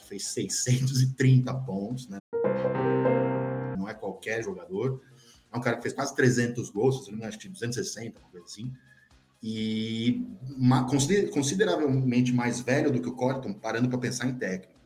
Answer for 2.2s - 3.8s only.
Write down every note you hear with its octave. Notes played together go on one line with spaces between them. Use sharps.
A#4
C2 C5
C5
C3 G4
A#4
A#3 C5
C3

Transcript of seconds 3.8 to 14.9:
Não é qualquer jogador. É um cara que fez quase 300 gols, se não me engano, acho que 260, uma coisa assim. E uma, consideravelmente mais velho do que o Corton, parando para pensar em técnico.